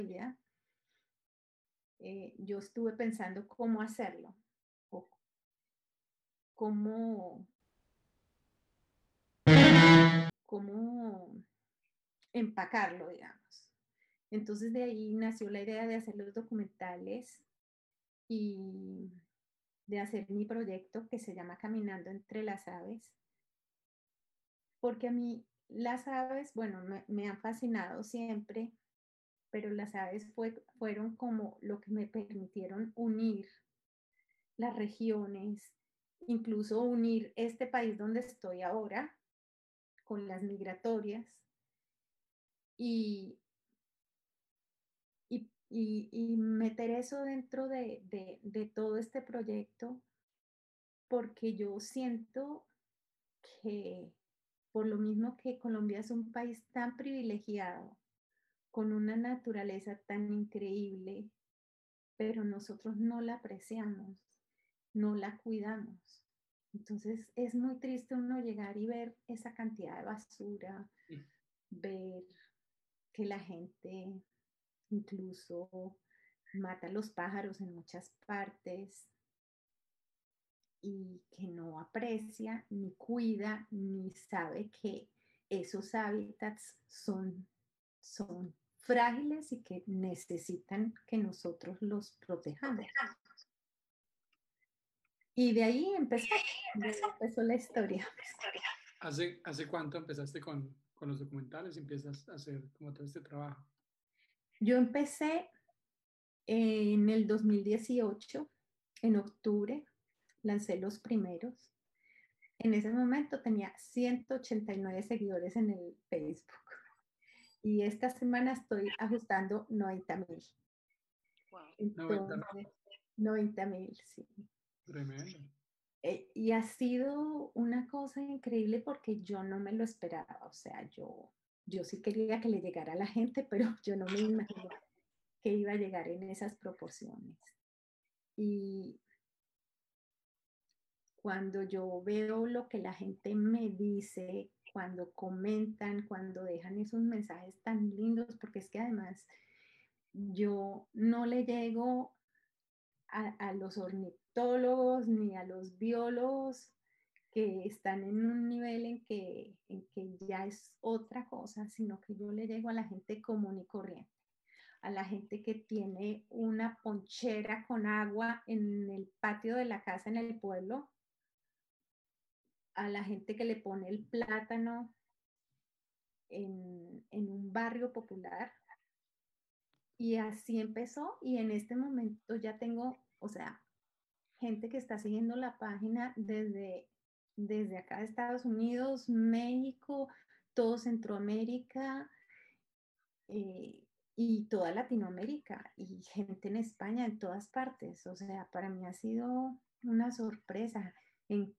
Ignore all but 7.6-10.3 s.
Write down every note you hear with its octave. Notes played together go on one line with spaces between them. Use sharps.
D#3
C#4
D#4
E3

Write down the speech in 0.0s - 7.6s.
vida. Eh, yo estuve pensando cómo hacerlo. cómo,